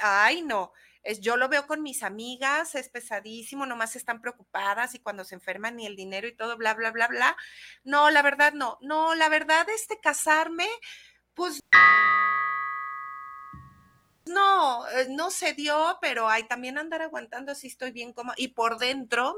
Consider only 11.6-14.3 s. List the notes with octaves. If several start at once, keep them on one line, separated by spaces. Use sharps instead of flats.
C#6 D#6 G#6 A#6 B6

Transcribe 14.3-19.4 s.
no, eh, no se dio, pero hay también andar aguantando así estoy bien como, y por dentro